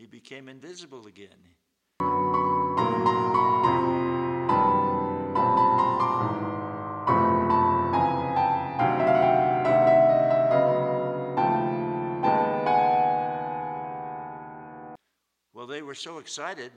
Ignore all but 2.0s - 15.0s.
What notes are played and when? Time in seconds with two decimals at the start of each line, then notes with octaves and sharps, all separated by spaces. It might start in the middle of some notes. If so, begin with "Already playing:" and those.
Already playing: F#2 D3 F#3 B3 B5 C#6
2.34 B5 C#6
2.77 B1 A2 F#3 A#3 A#5 C6
3.06 A#5 C6
3.34 B5 C#6
3.63 F2 C3 F3 A#5 C6
4.49 F#2 D#3 G3 B3 A5 B5
5.35 B1 A#2 G3 C4 A5 B5
5.57 A5 B5
5.78 A#5 C6
6.00 C6 D6
6.21 G#1 G#2 E3
7.07 F#1 E2 C3 F3 A3 B5 C#6
7.50 A5 B5
7.93 F2 C#3 E3 G#5 A#5
8.36 G5 A5
8.79 D2 C3 D#3 F#3 F5 G5
9.00 E5
9.07 F5
9.15 F#5
9.22 F5 G5
9.65 D2 C3 D#3 E5 F#5
9.87 E5
10.09 D#5
10.30 E5
10.51 D2 C#3 F#3 B3 D#5 F5
11.37 D#2 C#3 F3 A3 G5 A5
12.23 D#2 D#3 G#3 B3 G5 A5
12.66 F#5 G#5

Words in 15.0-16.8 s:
Well, they were so excited,